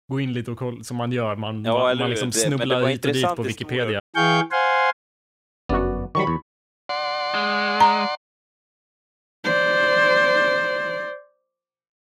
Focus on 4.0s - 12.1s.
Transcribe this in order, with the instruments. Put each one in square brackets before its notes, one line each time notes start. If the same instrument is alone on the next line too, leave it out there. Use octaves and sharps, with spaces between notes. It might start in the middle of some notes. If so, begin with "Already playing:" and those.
[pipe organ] E3 G#4 F5 G5 C#6 G6
C5 F5 F#5 G#5 C6
[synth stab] G1 F#2 F#4 [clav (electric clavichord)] B3 D5
[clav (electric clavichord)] D#3 F#3 G3 [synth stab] B5 C#6
[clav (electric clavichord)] E2
[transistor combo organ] D5 F#5 C6
[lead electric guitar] G#3
[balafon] A#5
[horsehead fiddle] C5 D5